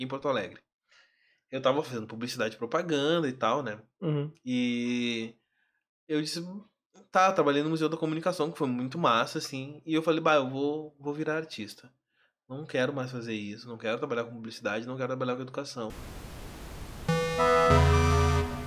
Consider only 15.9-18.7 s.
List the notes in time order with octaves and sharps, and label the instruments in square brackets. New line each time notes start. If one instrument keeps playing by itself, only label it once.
[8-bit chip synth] E3
[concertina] B3 E5
[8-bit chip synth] E2 C#3
[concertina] D6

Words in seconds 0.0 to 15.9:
em Porto Alegre. Eu tava fazendo publicidade e propaganda e tal, né? Uhum. E eu disse, tá, trabalhei no Museu da Comunicação, que foi muito massa, assim. E eu falei, bah, eu vou, vou virar artista. Não quero mais fazer isso, não quero trabalhar com publicidade, não quero trabalhar com educação.